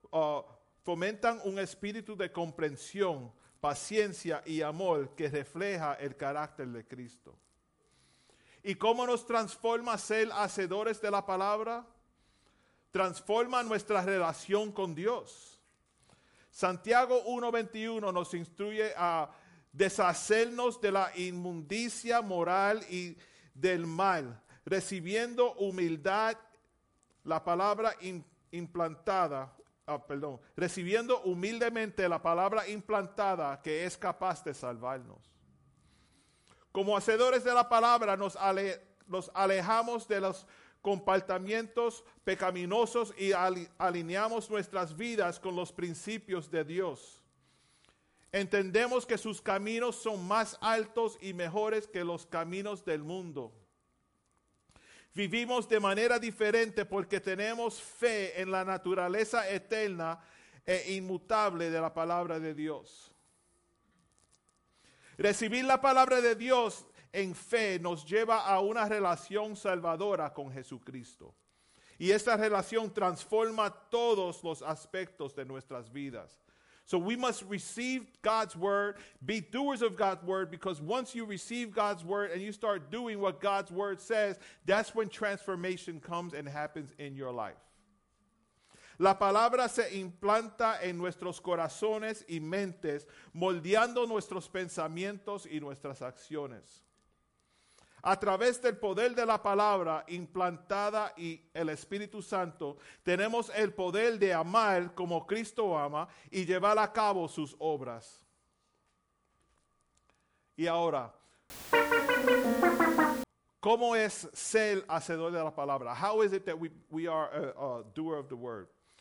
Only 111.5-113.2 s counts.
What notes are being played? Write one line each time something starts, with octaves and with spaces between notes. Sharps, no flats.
D4 A#4
A#4
C#4
B4
B3
C4
B4
A#3
F4
C4 E4
D#4